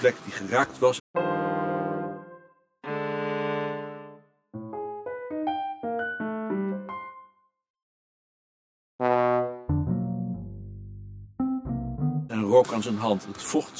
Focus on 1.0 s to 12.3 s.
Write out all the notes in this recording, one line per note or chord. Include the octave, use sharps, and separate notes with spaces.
G2 D#3 F3 C5
D3 G#3
A2
G#4
B4
D#4
G5
A#3
F#6
A3
G3
C5
C6
B2
E1 F2 D3 D4
B2 F3 F#3 A#3
G1
C4
B1 C3 D#3 A#3
D3 D#3 B3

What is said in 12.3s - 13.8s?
en rook aan zijn hand. Het vocht